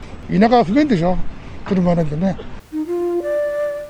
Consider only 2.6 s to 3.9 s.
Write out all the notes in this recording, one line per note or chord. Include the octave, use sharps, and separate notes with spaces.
D#4
F4
D5